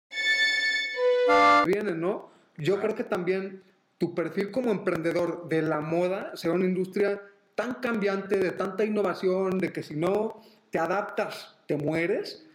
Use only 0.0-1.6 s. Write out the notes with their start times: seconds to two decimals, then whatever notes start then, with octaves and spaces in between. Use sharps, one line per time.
0.15 A6 C#7
0.97 B4
1.28 D4 F5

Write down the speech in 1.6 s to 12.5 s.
vienen, ¿no? Yo creo que también tu perfil como emprendedor de la moda será una industria tan cambiante, de tanta innovación, de que si no te adaptas, te mueres.